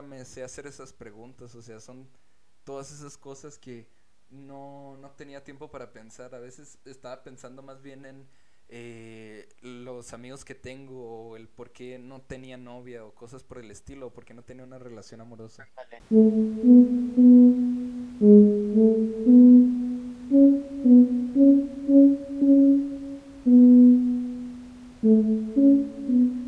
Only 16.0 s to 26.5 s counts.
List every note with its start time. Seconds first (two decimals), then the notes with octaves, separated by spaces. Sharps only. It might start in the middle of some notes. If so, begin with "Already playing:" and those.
16.12 A3
16.64 B3
17.17 B3
18.22 G#3
18.75 A3
19.27 B3
20.31 C#4
20.85 B3
21.36 C#4
21.89 C#4
22.42 C#4
23.47 B3
25.04 A3
25.56 C#4
26.08 B3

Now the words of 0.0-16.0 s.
me sé hacer esas preguntas, o sea, son todas esas cosas que no, no tenía tiempo para pensar. A veces estaba pensando más bien en eh, los amigos que tengo o el por qué no tenía novia o cosas por el estilo, o por qué no tenía una relación amorosa.